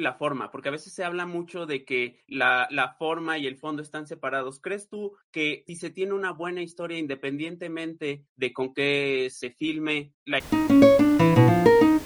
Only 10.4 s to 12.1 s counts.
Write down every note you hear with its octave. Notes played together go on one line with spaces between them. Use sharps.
D#4
C#4
C#5
D4
E3
B2
F3
A#4
D#4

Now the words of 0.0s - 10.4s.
y la forma, porque a veces se habla mucho de que la, la, forma y el fondo están separados. ¿Crees tú que si se tiene una buena historia independientemente de con qué se filme, la